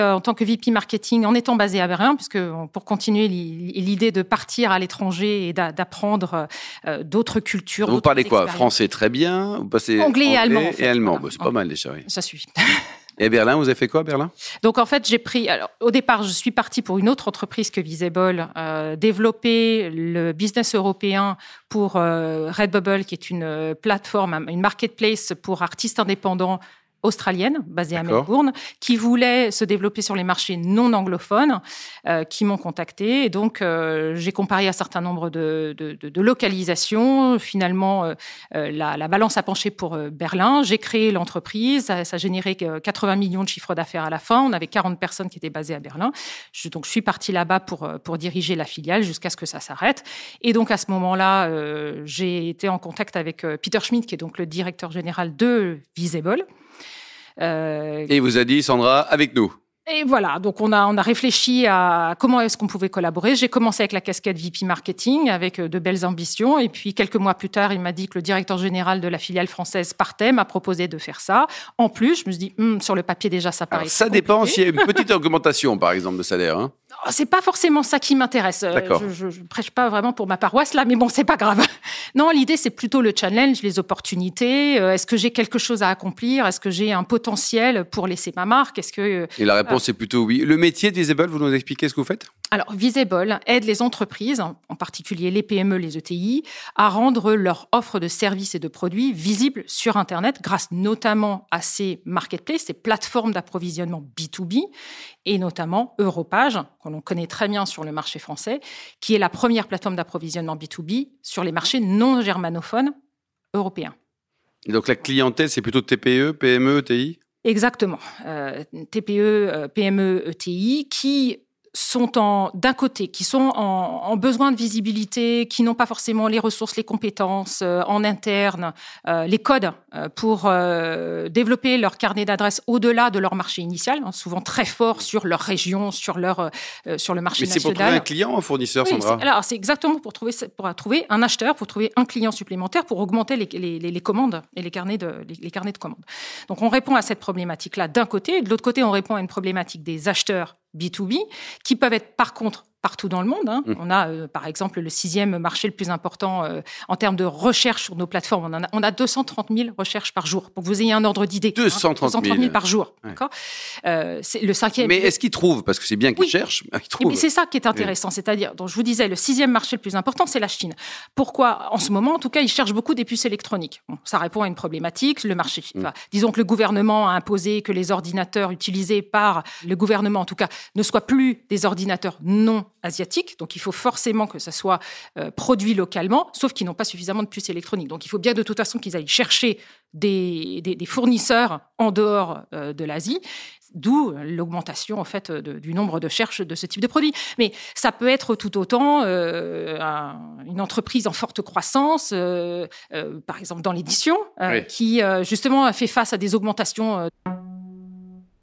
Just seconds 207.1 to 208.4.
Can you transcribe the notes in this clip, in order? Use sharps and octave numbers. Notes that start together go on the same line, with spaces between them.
F#3